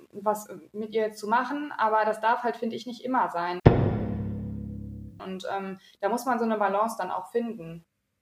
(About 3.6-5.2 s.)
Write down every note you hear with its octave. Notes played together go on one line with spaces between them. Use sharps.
C#2 G#2 F3 B3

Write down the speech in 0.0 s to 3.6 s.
was mit ihr zu machen, aber das darf halt, finde ich, nicht immer sein.